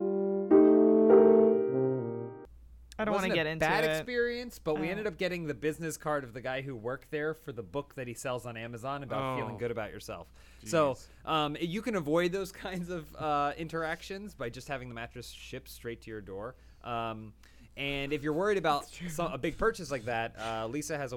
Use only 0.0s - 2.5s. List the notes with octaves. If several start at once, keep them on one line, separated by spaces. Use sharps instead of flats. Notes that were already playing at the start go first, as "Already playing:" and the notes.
Already playing: G3 F4
A3 D#4 G4
G4 A#4
C3
A#2